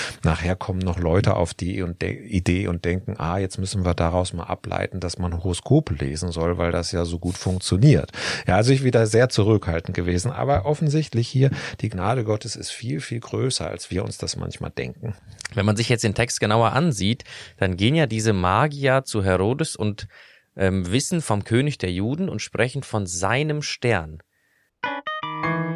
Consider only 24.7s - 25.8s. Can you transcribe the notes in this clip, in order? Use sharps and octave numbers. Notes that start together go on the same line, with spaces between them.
C#4 D4 B4
D#5
D#3 B5 D6
E3 C#6 C7